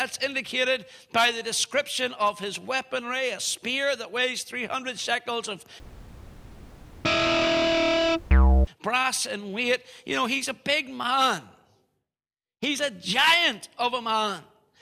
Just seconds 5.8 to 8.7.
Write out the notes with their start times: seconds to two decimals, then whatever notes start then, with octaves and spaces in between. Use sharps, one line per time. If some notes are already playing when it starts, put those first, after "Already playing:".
7.05 E4 D#5
8.31 C2